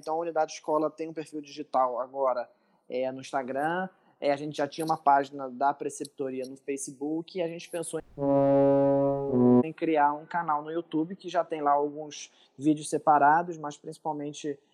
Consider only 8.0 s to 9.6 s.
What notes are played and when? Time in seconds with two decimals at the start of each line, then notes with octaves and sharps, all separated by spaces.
8.19 C#3
9.31 B2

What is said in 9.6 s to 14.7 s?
em criar um canal no YouTube que já tem lá alguns vídeos separados, mas principalmente